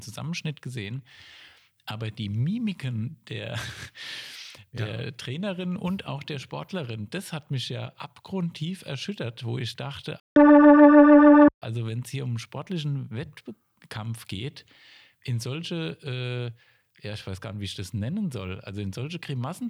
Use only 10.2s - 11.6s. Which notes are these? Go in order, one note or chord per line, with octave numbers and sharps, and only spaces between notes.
D4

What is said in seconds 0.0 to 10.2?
Zusammenschnitt gesehen, aber die Mimiken der, der Trainerin und auch der Sportlerin, das hat mich ja abgrundtief erschüttert, wo ich dachte,